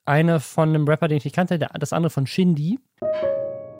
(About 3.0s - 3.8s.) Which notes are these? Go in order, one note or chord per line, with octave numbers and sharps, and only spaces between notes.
D#5
C#5